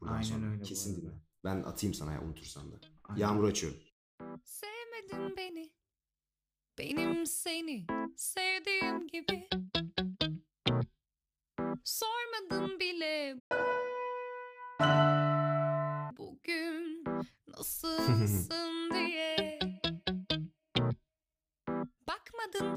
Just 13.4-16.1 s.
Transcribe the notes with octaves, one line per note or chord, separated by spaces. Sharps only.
B4 F#6
D3 E5 E6 F#6 F#7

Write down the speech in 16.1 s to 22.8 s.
bugün Nasılsın diye Bakmadın